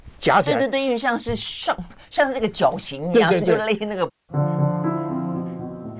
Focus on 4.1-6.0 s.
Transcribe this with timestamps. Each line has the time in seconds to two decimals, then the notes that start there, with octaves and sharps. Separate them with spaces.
4.33 D3 F3
4.58 D3
4.84 E4
5.08 C4
5.34 B2
5.59 B2
5.84 A2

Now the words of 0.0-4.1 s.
夹起来，对对对，因为像是像像那个绞刑一样，对对对，勒那个。